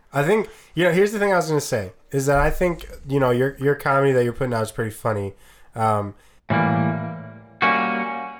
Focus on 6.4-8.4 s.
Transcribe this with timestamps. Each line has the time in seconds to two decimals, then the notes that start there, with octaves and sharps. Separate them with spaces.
6.50 A2 E3 G3 A#3
7.62 G3 A#3 C#4 F#4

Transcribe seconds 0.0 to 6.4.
I think you know. Here's the thing I was gonna say is that I think you know your your comedy that you're putting out is pretty funny, um,